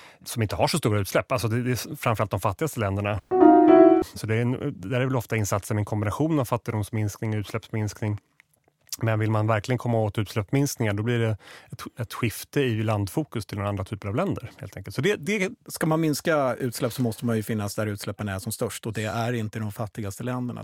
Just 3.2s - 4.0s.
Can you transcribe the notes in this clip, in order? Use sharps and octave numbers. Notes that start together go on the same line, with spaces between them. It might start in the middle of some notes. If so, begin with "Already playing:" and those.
F#4
D#4 F4
E4 F#4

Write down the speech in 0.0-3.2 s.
som inte har så stora utsläpp. Alltså det är framförallt de fattigaste länderna.